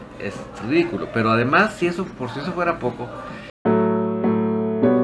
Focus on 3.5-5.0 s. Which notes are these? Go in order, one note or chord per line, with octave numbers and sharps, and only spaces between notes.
A2 F#3 A3
A2 F#3 A3
B2 G3 B3 F#4 C#5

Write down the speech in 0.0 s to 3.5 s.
es ridículo, pero además, si eso, por si eso fuera poco,